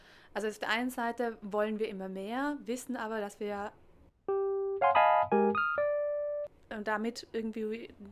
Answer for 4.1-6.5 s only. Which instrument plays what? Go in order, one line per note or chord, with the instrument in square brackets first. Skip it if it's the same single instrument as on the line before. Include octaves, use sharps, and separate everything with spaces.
[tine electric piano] G4
C#5 F5 F#5 G#5 C6
D#5 F5 G#5 A5 B5 D#6
G#3 G4 A#4 G#5
D#6 F6
D5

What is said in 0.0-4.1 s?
Also auf der einen Seite wollen wir immer mehr, wissen aber, dass wir